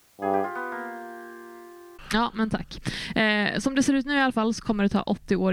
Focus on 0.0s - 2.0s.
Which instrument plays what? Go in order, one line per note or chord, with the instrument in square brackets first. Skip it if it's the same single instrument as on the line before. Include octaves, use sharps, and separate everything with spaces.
[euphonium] G2 [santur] G#4
[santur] G4
F4
B3
A#3